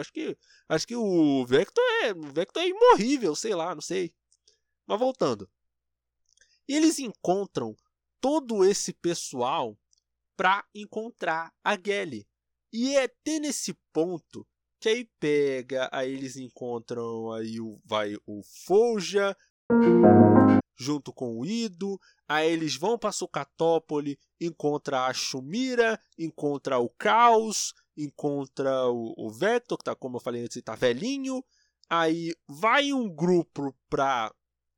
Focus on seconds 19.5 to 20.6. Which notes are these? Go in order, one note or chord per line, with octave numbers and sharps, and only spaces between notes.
A#3
F3
G#2
G#2
C4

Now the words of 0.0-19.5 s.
Acho que, acho que o Vector é, o Vector é imorrível, sei lá, não sei. Mas voltando. Eles encontram todo esse pessoal para encontrar a Gelly. E é até nesse ponto que aí pega, aí eles encontram aí o vai o Folja